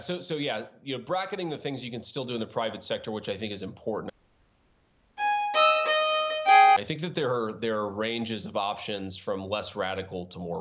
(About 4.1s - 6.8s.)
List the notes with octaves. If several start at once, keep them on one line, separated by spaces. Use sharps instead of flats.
G#5
D#5 E6
D#5
G#4 G5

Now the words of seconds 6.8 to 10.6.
I think that there are there are ranges of options from less radical to more